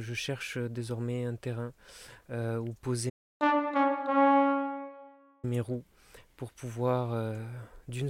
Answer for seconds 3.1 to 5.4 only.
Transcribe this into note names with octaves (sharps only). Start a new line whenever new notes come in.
D4
C#4
C#4